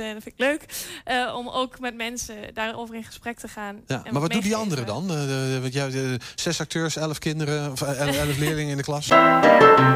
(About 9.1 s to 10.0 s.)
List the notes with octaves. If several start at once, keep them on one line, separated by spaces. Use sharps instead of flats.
E3 C4 C#5 E5
G3 A#3 D#4
F#3 A4 C5 A5
C3